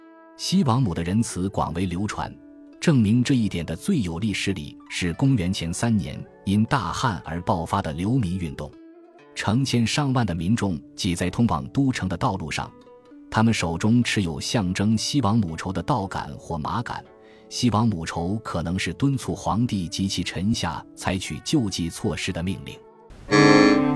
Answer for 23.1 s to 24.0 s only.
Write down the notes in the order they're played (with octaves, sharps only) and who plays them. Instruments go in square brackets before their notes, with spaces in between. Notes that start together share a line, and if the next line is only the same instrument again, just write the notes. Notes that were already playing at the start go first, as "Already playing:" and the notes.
[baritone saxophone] G#2 [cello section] D3 C4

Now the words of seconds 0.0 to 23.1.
西王母的仁慈广为流传，证明这一点的最有力实例是公元前三年因大旱而爆发的流民运动。成千上万的民众挤在通往都城的道路上，他们手中持有象征西王母仇的稻杆或麻杆。西王母仇可能是敦促皇帝及其臣下采取救济措施的命令。